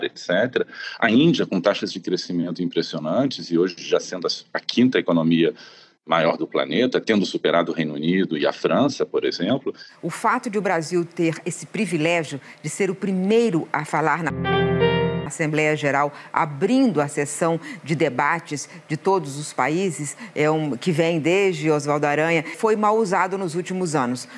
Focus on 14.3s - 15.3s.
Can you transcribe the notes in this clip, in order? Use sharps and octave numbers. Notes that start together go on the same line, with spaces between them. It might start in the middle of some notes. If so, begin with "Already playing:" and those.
Already playing: F2 C3 E3
G4
A#4